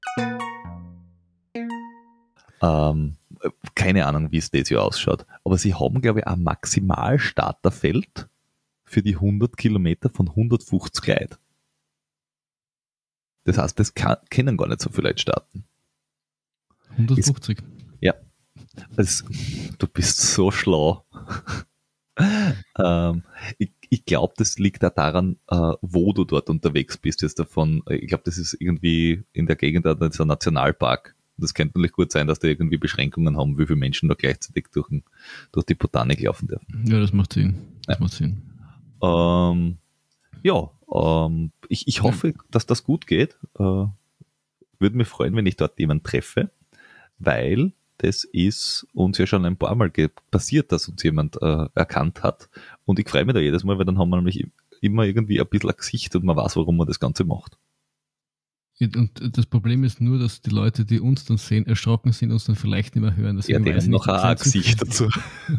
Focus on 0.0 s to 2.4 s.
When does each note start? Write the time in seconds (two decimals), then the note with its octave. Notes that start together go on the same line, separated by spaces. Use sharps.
0.03 F#5 D#6 F#6
0.17 A#2 A#3 B4 F#5 A6 D#7
0.40 A#5 C#6
0.65 F2
1.55 A#3
1.70 A#5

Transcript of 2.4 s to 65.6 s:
Ähm, keine Ahnung, wie es das Jahr ausschaut. Aber sie haben, glaube ich, ein Maximalstarterfeld für die 100 Kilometer von 150 Leuten. Das heißt, das kann, können gar nicht so viele Leute starten. 150? Ist, ja. Das, du bist so schlau. ähm, ich ich glaube, das liegt auch daran, äh, wo du dort unterwegs bist. Jetzt davon, ich glaube, das ist irgendwie in der Gegend da ist ein Nationalpark. Das könnte natürlich gut sein, dass die irgendwie Beschränkungen haben, wie viele Menschen da gleichzeitig durch, durch die Botanik laufen dürfen. Ja, das macht Sinn. Das ja. macht Sinn. Ähm, ja, ähm, ich, ich hoffe, ja. dass das gut geht. Äh, würde mich freuen, wenn ich dort jemanden treffe, weil das ist uns ja schon ein paar Mal passiert, dass uns jemand äh, erkannt hat. Und ich freue mich da jedes Mal, weil dann haben wir nämlich immer irgendwie ein bisschen ein Gesicht und man weiß, warum man das Ganze macht. Und das Problem ist nur, dass die Leute, die uns dann sehen, erschrocken sind, uns dann vielleicht nicht mehr hören. ja, die haben noch ein Gesicht dazu.